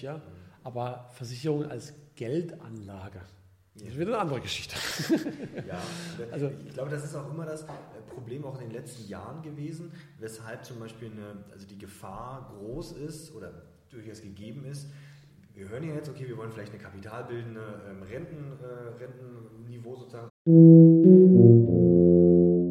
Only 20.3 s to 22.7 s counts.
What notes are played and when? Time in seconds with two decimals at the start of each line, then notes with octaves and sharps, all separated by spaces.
20.47 E3
21.04 F#3
21.35 A#2
21.67 F2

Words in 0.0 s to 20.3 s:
ja. Mhm. Aber Versicherungen als Geldanlage. Das ist wieder eine andere Geschichte. ja, also, ich glaube, das ist auch immer das Problem auch in den letzten Jahren gewesen, weshalb zum Beispiel eine, also die Gefahr groß ist oder durchaus gegeben ist, wir hören ja jetzt, okay, wir wollen vielleicht eine kapitalbildende ähm, Renten, äh, Rentenniveau sozusagen